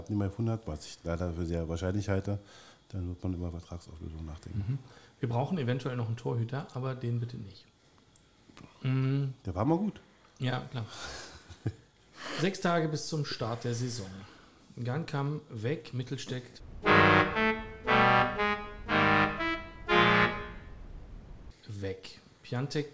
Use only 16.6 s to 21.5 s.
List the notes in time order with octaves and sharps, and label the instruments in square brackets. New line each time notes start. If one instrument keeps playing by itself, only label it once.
[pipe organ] G2 D#3 F#3 G#3
A3
B2 G3 A3
G#3
G#2 D#3 G3 A#3
E4
A#2 F3 G#3 F4